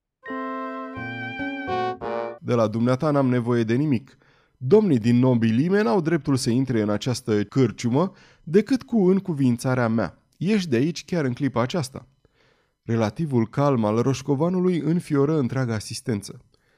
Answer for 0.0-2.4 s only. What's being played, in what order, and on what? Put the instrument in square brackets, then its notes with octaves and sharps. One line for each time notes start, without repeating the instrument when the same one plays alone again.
[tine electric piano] C4 A4 A#6 [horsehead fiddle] C5 E5
[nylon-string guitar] A#2 [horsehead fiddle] G5
[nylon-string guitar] C#4
[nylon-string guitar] A#2 A3 C5 [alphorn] F#4
[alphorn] A#2 [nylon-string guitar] A3 F4 G#4 [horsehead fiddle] F#4 D5